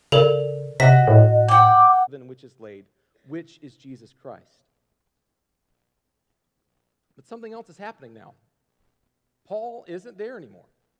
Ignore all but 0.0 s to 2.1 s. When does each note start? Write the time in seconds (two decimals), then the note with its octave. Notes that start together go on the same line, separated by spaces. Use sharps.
0.12 C#3 A4 A#4 D5
0.80 C3 F#4 D#5 B6
1.08 A2
1.48 F#5 G5 D6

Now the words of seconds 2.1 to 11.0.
than which is laid, which is Jesus Christ. But something else is happening now. Paul isn't there anymore,